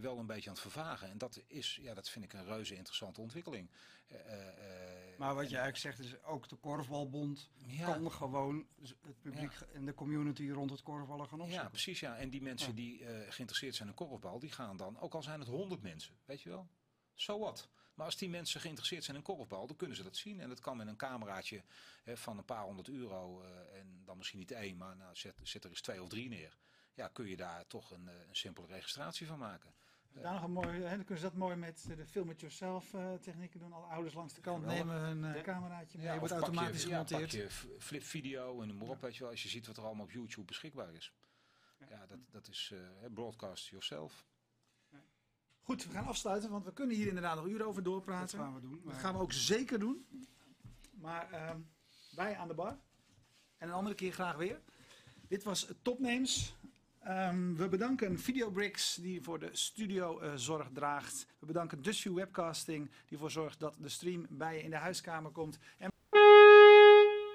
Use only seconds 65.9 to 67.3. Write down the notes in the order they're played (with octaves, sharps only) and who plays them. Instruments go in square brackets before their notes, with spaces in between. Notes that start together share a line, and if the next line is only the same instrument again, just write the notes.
[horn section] G#4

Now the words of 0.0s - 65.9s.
wel een beetje aan het vervagen. En dat is, ja, dat vind ik een reuze interessante ontwikkeling. Maar wat je eigenlijk zegt is ook de korfbalbond Ja. kan gewoon het publiek en de community rond het korfballen gaan Ja, opzoeken. precies. Ja. En die mensen Ja. die geïnteresseerd zijn in korfbal, die gaan dan, ook al zijn het honderd mensen, weet je wel. So what? Maar als die mensen geïnteresseerd zijn in korfbal, dan kunnen ze dat zien. En dat kan met een cameraatje hè, van een paar honderd euro. eh, en dan misschien niet één, maar nou, zet, zet er eens twee of drie neer. Ja, kun je daar toch een, eh, een simpele registratie van maken. Daar nog een mooi, hè, dan kunnen ze dat mooi met de film it yourself eh, technieken doen. Alle ouders langs de kant Geweldig. nemen hun eh, Ja. cameraatje mee. Ja, wordt automatisch je, ja, gemonteerd. pak je f- flip video en noem maar op, weet je wel. Als je ziet wat er allemaal op YouTube beschikbaar is. Ja, dat, dat is eh, hè, broadcast yourself. Goed, we gaan afsluiten, want we kunnen hier inderdaad nog uren over Dat doorpraten. gaan we doen. Dat gaan we ook zeker doen. Maar ehm, wij aan de bar. En een andere keer graag weer. Dit was Topnames. Ehm, we bedanken Videobricks die voor de studio eh, zorg draagt. We bedanken Dusview Webcasting die ervoor zorgt dat de stream bij je in de huiskamer komt. En